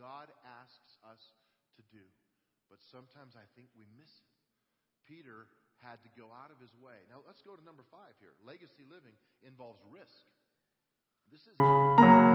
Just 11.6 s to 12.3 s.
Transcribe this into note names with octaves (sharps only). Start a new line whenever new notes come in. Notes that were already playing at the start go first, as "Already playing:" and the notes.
Already playing: C#3 B5
F#3 A#3 A#5